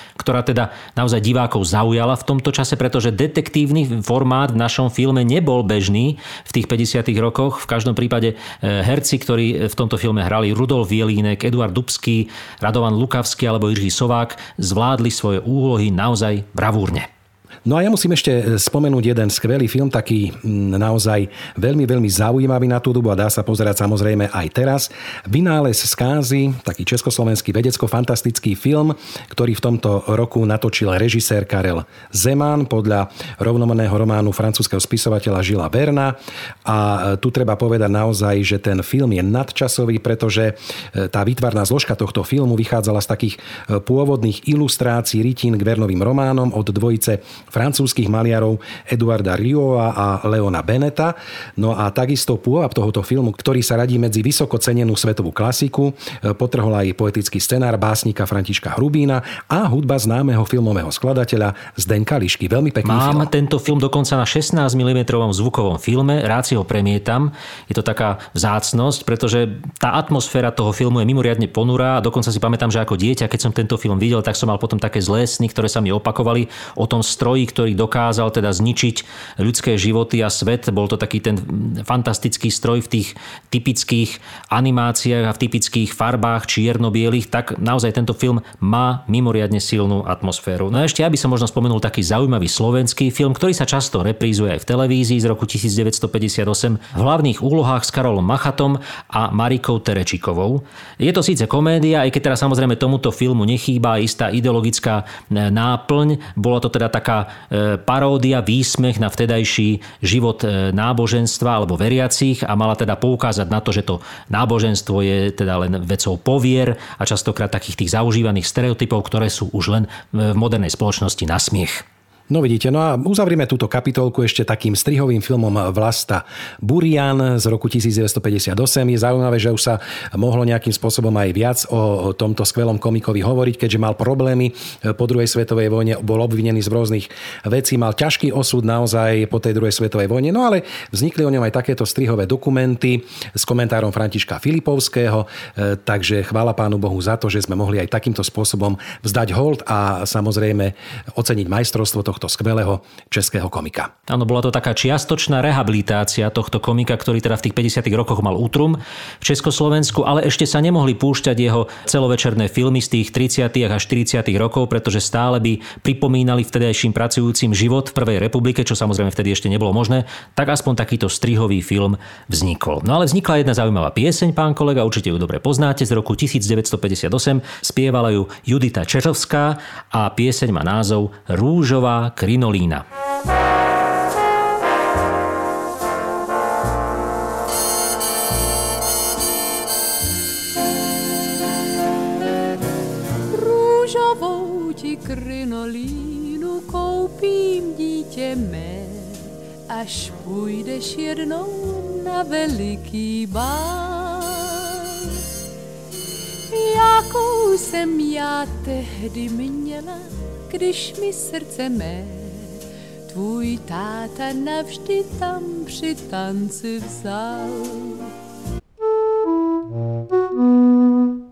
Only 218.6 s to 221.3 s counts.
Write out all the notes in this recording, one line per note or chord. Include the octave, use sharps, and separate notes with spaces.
A4
E4
A#2
F#4
B3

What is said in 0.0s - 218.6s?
ktorá teda naozaj divákov zaujala v tomto čase, pretože detektívny formát v našom filme nebol bežný v tých 50. rokoch. V každom prípade e, herci, ktorí v tomto filme hrali Rudolf Vielínek, Eduard Dubský, Radovan Lukavský alebo Jiří Sovák, zvládli svoje úlohy naozaj bravúrne. No a ja musím ešte e, spomenúť jeden skvelý film, taký naozaj veľmi, veľmi zaujímavý na tú dobu a dá sa pozerať samozrejme aj teraz. Vynález skázy, taký československý vedecko-fantastický film, ktorý v tomto roku natočil režisér Karel Zeman podľa rovnomenného románu francúzského spisovateľa Žila Verna. A e, tu treba povedať naozaj, že ten film je nadčasový, pretože e, tá výtvarná zložka tohto filmu vychádzala z takých pôvodných ilustrácií rytín k Vernovým románom od dvojice francúzskych maliarov Eduarda Riova a Leona Beneta. No a takisto pôvab tohoto filmu, ktorý sa radí medzi vysoko cenenú svetovú klasiku, e, potrhol aj poetický scenár básnika Františka Hrubína a hudba známeho filmového skladateľa Zdenka Lišky. Veľmi pekný Mám film. tento film dokonca na 16 mm zvukovom filme, rád si ho premietam. Je to taká vzácnosť, pretože tá atmosféra toho filmu je mimoriadne ponurá a dokonca si pamätám, že ako dieťa, keď som tento film videl, tak som mal potom také zlé sny, ktoré sa mi opakovali o tom stroji, ktorý dokázal teda zničiť ľudské životy a svet. Bol to taký ten fantastický stroj v tých typických animáciách a v typických farbách čierno-bielých, tak naozaj tento film má mimoriadne silnú atmosféru. No a ešte aby som možno spomenul taký zaujímavý slovenský film, ktorý sa často reprízuje aj v televízii z roku 1958 v hlavných úlohách s Karolom Machatom a Marikou Terečikovou. Je to síce komédia, aj keď teraz samozrejme tomuto filmu nechýba istá ideologická e, náplň. Bola to teda taká paródia, výsmech na vtedajší život e, náboženstva alebo veriacich a mala teda poukázať na to, že to náboženstvo je teda len vecou povier a častokrát takých tých zaužívaných stereotypov, ktoré sú už len v modernej spoločnosti na smiech. No vidíte, no a uzavrieme túto kapitolku ešte takým strihovým filmom Vlasta Burian z roku 1958. Je zaujímavé, že už sa mohlo nejakým spôsobom aj viac o tomto skvelom komikovi hovoriť, keďže mal problémy po druhej svetovej vojne, bol obvinený z rôznych vecí, mal ťažký osud naozaj po tej druhej svetovej vojne, no ale vznikli o ňom aj takéto strihové dokumenty s komentárom Františka Filipovského, e, takže chvála pánu Bohu za to, že sme mohli aj takýmto spôsobom vzdať hold a samozrejme oceniť majstrovstvo tohto skvelého českého komika. Áno, bola to taká čiastočná rehabilitácia tohto komika, ktorý teda v tých 50. rokoch mal útrum v Československu, ale ešte sa nemohli púšťať jeho celovečerné filmy z tých 30. až 40. rokov, pretože stále by pripomínali vtedajším pracujúcim život v Prvej republike, čo samozrejme vtedy ešte nebolo možné, tak aspoň takýto strihový film vznikol. No ale vznikla jedna zaujímavá pieseň, pán kolega, určite ju dobre poznáte, z roku 1958. Spievala ju Judita Čerovská a pieseň má názov Rúžová krinolína. Růžovou ti krinolínu koupím dítě mé, až půjdeš jednou na veliký bál. Jakou jsem já tehdy měla, když mi srdce mé tvůj táta navždy tam při tanci vzal.